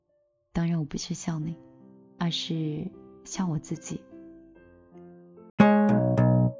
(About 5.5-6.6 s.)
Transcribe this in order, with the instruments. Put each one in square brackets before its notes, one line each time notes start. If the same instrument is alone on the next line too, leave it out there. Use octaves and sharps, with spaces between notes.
[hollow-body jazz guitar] G#3 C#5
B1
B1